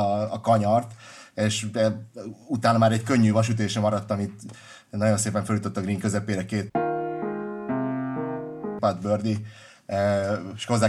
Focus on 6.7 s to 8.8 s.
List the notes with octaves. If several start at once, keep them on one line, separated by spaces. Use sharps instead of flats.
D#3 F4
G#3
C3
D#3
G#3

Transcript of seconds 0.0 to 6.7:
a, a kanyart, és utána már egy könnyű vasütése maradt, amit nagyon szépen felütött a green közepére két